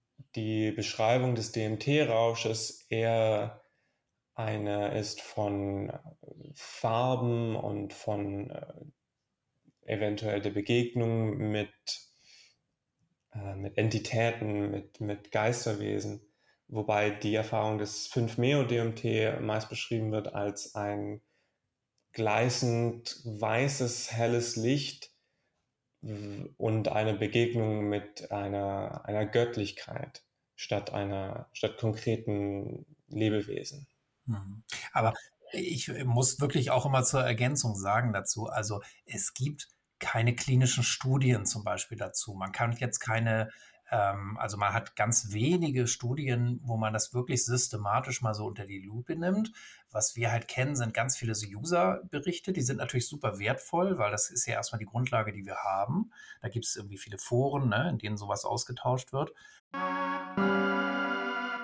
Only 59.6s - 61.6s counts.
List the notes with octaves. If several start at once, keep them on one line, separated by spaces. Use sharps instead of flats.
F#3 C#4
G3 B3 C#4 F5 B5 D6 F6